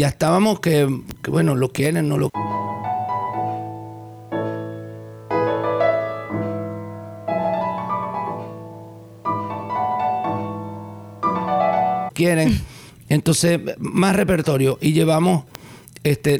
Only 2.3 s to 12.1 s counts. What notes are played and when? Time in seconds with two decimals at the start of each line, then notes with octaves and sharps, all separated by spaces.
2.34 G#2 E3 G#5 B5
2.51 G#5 B5
2.67 G#5 B5
2.84 F#5 A5
3.08 G#5 B5
3.22 B5
3.33 A2 E3 F#5 A5
4.32 A2 E3 A4 C#5
5.30 A2 E3 G#4 B4
5.47 A4 C#5
5.64 B4 D5
5.80 C#5 E5
6.30 G#2 E3
7.28 F#2 E3 E5 G#5
7.38 A5
7.45 E5 G#5
7.53 A5
7.61 G#5 B5
7.78 A5 C#6
7.89 B5 D6
8.03 A5 C#6
8.14 G#5 B5
8.26 A2 E3 A5 C#6
9.25 G#2 E3 B5 D6
9.50 A5 C#6
9.70 B5
9.75 F#5 A5
9.91 B5
10.00 F#5 A5
10.24 G#2 E3 A5 C#6
11.23 F#2 E3 B5 D6
11.35 A5 C#6
11.47 D5 F#5
11.60 E5 G#5
11.73 F#5 A5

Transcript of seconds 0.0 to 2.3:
ya estábamos que, que, bueno, lo quieren, no lo